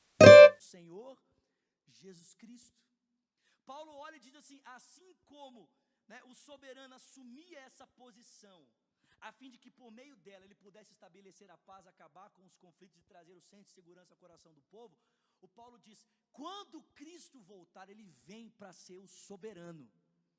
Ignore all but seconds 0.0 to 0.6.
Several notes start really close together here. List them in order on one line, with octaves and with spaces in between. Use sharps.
D#5 C5 D5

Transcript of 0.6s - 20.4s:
Senhor Jesus Cristo. Paulo olha e diz assim: assim como né, o soberano assumia essa posição, a fim de que por meio dela ele pudesse estabelecer a paz, acabar com os conflitos e trazer o senso de segurança ao coração do povo, o Paulo diz: quando Cristo voltar, ele vem para ser o soberano,